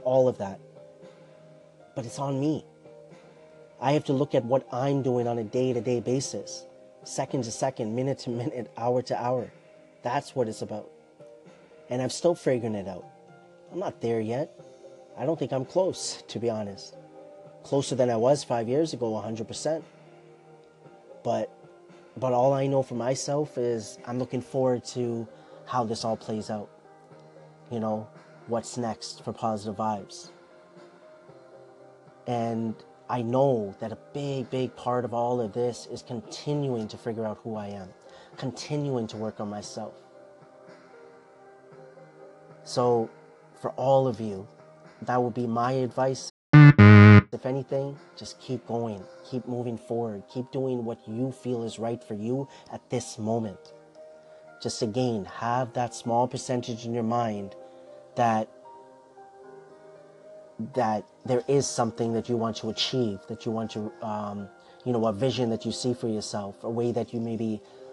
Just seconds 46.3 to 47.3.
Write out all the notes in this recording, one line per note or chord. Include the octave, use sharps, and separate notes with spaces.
D3
G#2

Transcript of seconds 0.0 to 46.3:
All of that but it's on me. I have to look at what I'm doing on a day to day basis, second to second, minute to minute, hour to hour. That's what it's about. And I'm still figuring it out. I'm not there yet. I don't think I'm close, to be honest. Closer than I was five years ago, 100%. But, but all I know for myself is I'm looking forward to how this all plays out. You know, what's next for positive vibes. And I know that a big, big part of all of this is continuing to figure out who I am, continuing to work on myself. So, for all of you, that would be my advice.